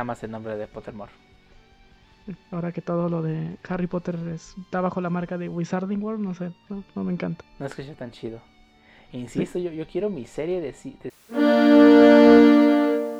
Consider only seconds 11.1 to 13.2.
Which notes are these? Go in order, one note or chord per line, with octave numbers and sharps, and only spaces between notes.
A#3 D4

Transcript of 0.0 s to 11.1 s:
más el nombre de Pottermore. Ahora que todo lo de Harry Potter está bajo la marca de Wizarding World, no sé, no, me encanta. No es que sea tan chido. Insisto, yo, yo quiero mi serie de, de